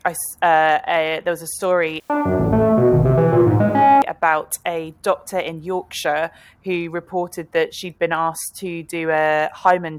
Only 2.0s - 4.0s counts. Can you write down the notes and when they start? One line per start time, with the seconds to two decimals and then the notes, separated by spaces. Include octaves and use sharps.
2.10 D4
2.25 F#2
2.39 A1
2.53 A3
2.78 B2
2.92 G#1
3.05 C3
3.17 E3
3.32 A#2
3.46 G#2
3.60 G#3
3.75 C#4